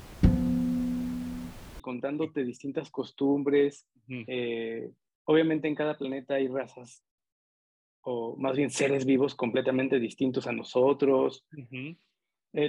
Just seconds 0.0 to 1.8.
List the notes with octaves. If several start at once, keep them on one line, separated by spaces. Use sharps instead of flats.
F3 B3